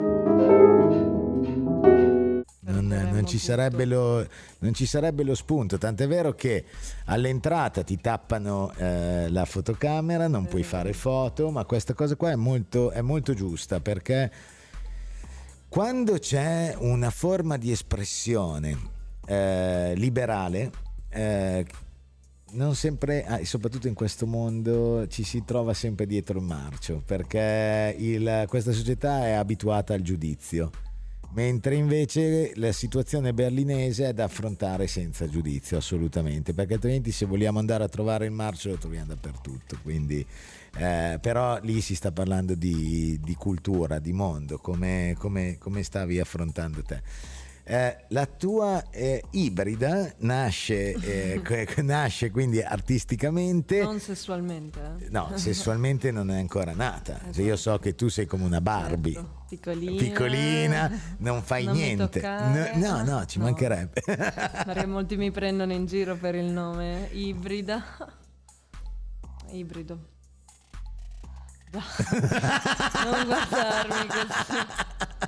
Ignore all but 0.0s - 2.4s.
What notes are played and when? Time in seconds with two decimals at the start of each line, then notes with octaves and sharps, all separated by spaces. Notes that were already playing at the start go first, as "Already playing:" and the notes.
Already playing: D#3 G#3 D#4
0.08 D#2
0.25 G#2 E4
0.39 G#2 C5
0.49 A4
0.59 G#2 G#4
0.69 F#4
0.78 D#3 E4
0.96 E2
1.14 E2
1.31 C3
1.49 C3
1.66 E3
1.84 E2 F#4
2.02 E2